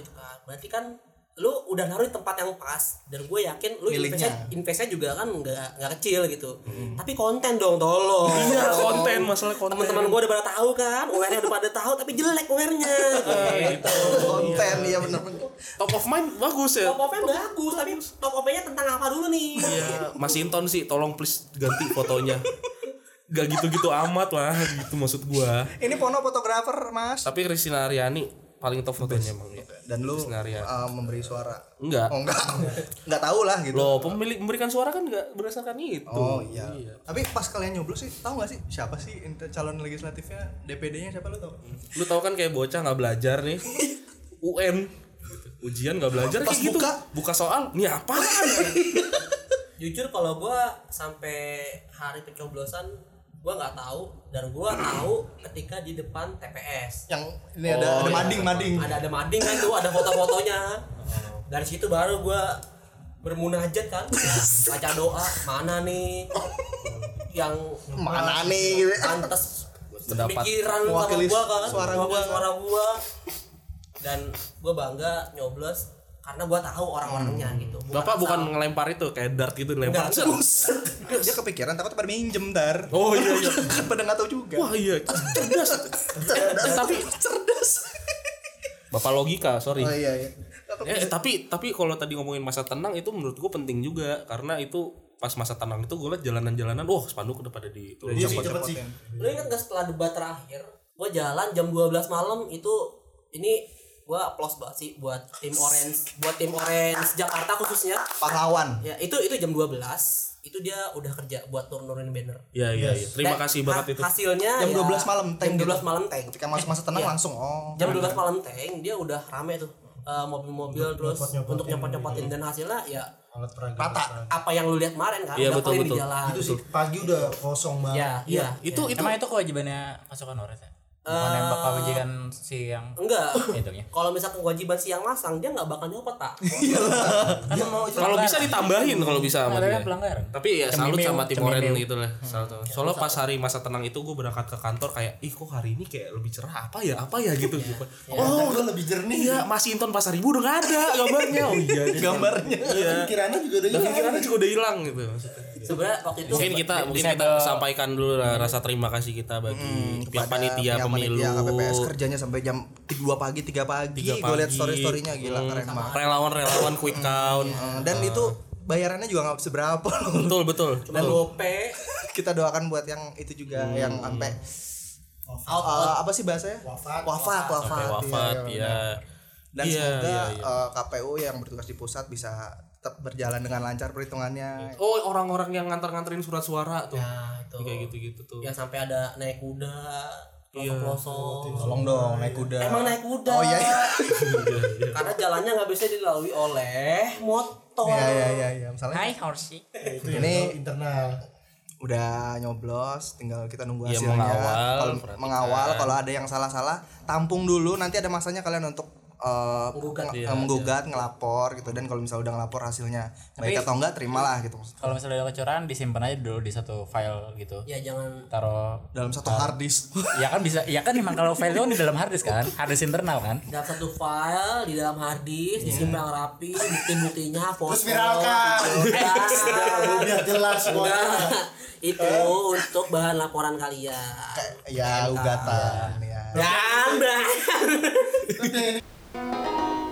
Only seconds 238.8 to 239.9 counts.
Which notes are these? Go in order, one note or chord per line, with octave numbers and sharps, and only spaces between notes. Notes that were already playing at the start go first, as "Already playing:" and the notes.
B3 F4 F#5
C4 G#4 B5
D#4 G#4 A#5
D#4 F#4